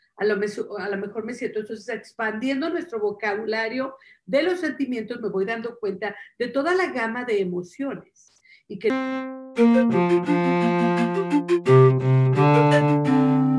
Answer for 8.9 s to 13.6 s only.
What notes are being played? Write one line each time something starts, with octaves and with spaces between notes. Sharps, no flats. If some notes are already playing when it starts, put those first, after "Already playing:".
Already playing: C4
A#3 A#4
C5
F3 G4
F4
F3 D4
C4
A#3
A#3
A#3
G4
D4
F4
C3 G4
C3
D3 G4
A#4
D5
D4
D3 C4